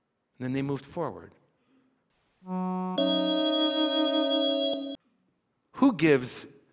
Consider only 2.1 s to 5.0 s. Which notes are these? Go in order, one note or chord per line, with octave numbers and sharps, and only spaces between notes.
F#3
C#4 D#4 C#5 E5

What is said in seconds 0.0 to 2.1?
And then they moved forward.